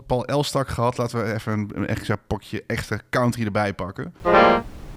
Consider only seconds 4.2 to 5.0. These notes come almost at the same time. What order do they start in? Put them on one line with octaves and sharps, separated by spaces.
F3 G#3 A2 G3 A#3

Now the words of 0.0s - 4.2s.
Paul Elstak gehad. Laten we even een, een extra potje extra country erbij pakken.